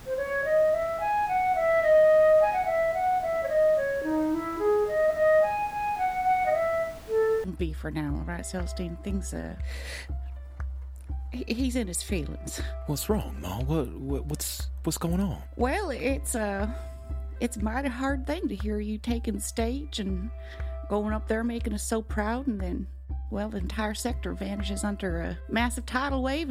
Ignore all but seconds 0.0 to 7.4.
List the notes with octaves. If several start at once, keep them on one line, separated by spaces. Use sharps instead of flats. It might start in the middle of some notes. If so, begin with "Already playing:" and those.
C5
C#5
D#5
E5
G#5
F#5
E5
D#5
G#5
F#5
E5
F#5
E5
C#5
D#5
C#5
D#4
E4
G#4
D#5
E5
D#5
G#5
G#5
F#5
F#5
D#5
E5
A4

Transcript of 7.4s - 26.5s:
him be for now, all right, Celestine? Things, uh, he- he's in his feelings. What's wrong, Ma? What, what what's what's going on? Well, it's, uh, it's a mighty hard thing to hear you taking the stage and going up there making us so proud, and then, well, the entire sector vanishes under a massive tidal wave,